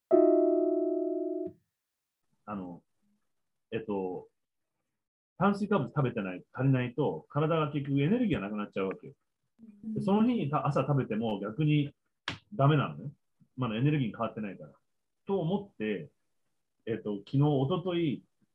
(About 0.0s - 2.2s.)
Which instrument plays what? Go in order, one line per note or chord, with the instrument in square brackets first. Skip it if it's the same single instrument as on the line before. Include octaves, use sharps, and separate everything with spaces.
[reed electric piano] D#4 F4 F#4 D#5 E5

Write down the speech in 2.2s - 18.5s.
あの、えっと、炭水化物食べてない、足りないと、体が結局エネルギーがなくなっちゃうわけよ。でその日にた朝食べても逆にダメなのね。まだエネルギーに変わってないから。と思って、えっと、昨日、一昨日